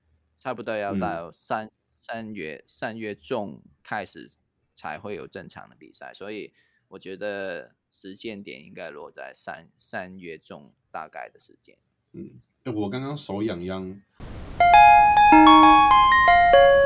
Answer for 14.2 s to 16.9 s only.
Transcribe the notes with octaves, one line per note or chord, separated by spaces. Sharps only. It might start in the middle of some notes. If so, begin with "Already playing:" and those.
F5
G#5
G#5
D#4
C#6
G#5
C6
A#6
F5
C#5